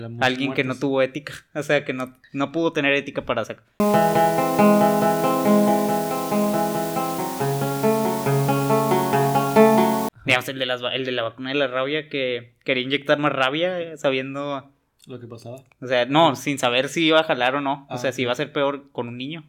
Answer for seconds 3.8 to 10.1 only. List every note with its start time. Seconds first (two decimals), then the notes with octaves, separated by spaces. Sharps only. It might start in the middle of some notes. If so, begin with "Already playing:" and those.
Already playing: G#3
3.94 E3
4.15 E3
4.38 C4
4.59 G#3
4.81 E3
5.02 E3
5.24 C4
5.45 G#3
5.67 E3
5.89 E3
6.11 C4
6.31 G#3
6.53 E3
6.75 E3
6.96 C4
7.18 F#3
7.40 C#3
7.61 C#4
7.83 A3
8.05 F#3
8.26 C#3
8.48 C#4
8.70 A3
8.91 F#3
9.13 C#3
9.35 C#4
9.56 A3
9.78 F#3